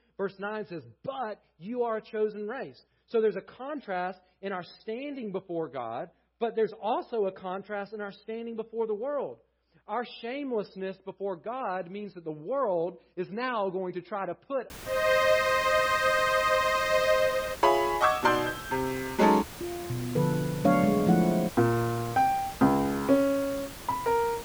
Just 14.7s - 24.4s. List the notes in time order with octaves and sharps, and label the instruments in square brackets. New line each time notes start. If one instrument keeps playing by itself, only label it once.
[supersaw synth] C5 D#5
[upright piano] F4 G#4 C#5 E5 G#5 B5
D#5 F#5 C#6 D6 E6 G#6
B2 D#4 F#4 D5 C6 G6
G6
C3
F#3 G#3 C#4 D#4 A4
[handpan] F4
B2
D3 F3 A4 B4
F#3 A3 B3 D4 C#5 F5
G#3
F3 A3 E4 F#5
[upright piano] A#2
G5
C#2
C#4
B5
A#4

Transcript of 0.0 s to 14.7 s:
Verse 9 says, But you are a chosen race. So there's a contrast in our standing before God, but there's also a contrast in our standing before the world. Our shamelessness before God means that the world is now going to try to put